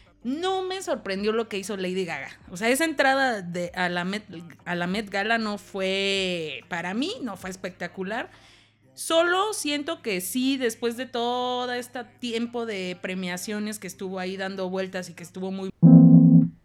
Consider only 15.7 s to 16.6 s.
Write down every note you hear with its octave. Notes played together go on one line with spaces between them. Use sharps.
E3 F3 A#3 C4